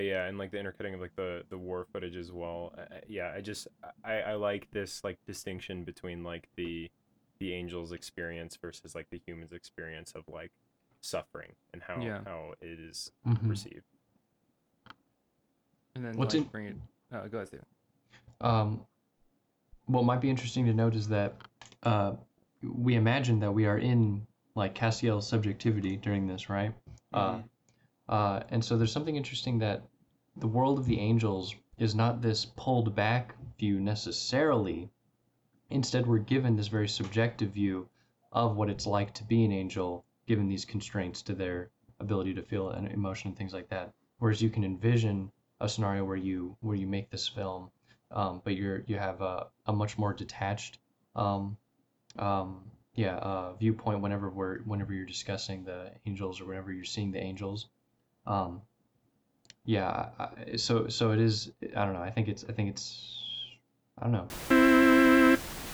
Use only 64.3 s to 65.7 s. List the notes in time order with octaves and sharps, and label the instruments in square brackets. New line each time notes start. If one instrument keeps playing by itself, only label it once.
[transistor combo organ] C4 E4